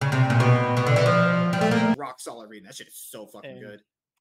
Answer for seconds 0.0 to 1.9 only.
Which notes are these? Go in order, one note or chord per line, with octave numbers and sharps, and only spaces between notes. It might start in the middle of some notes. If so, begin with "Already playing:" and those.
C#3
C3
A#2
B2
B2
D3
E3
F3
G3
A3
A#3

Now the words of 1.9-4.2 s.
rock solid reading. That shit is so fucking And good.